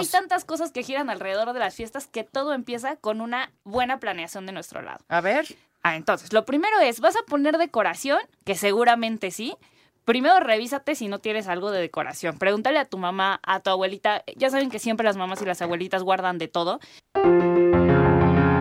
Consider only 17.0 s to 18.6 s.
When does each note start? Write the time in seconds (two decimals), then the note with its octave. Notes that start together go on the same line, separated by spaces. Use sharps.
17.15 G4
17.24 F3 F4
17.40 F3
17.56 F3
17.73 F2
17.88 C#3
18.05 F2
18.21 F2
18.36 C#3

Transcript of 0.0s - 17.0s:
Hay tantas cosas que giran alrededor de las fiestas que todo empieza con una buena planeación de nuestro lado. A ver. Ah, entonces, lo primero es, ¿vas a poner decoración? Que seguramente sí. Primero revísate si no tienes algo de decoración. Pregúntale a tu mamá, a tu abuelita. Ya saben que siempre las mamás y las abuelitas guardan de todo.